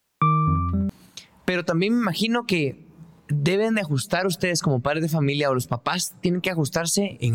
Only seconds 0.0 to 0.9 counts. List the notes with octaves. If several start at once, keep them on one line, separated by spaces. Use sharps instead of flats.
D#3 D6
F2
G3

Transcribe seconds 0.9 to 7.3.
Pero también me imagino que deben de ajustar ustedes como padres de familia o los papás tienen que ajustarse en